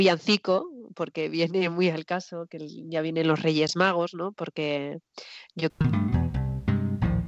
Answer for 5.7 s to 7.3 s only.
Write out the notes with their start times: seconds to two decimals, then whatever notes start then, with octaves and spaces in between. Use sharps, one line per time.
5.81 B2 D#3
5.93 G2 A3
6.12 E2 B2
6.34 C2
6.67 G2 C3 G#3
7.01 A#1 D#2 A2 F3